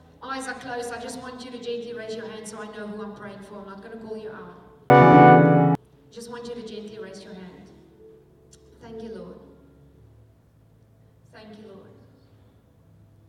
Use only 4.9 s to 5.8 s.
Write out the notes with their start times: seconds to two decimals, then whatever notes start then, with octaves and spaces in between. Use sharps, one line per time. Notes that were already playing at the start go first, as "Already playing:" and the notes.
Already playing: C#3 B3 F#4 B4 D5 F#5
5.00 E3
5.11 D3